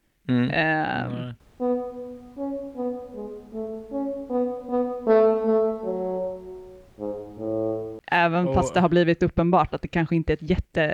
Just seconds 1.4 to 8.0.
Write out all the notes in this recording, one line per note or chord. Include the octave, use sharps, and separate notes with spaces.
B3
C#4
B3
G#3
A3
C#4
B3
B3
A3
A3
F#3
G#2
A2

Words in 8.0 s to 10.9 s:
även Och- fast det har blivit uppenbart att det kanske inte är ett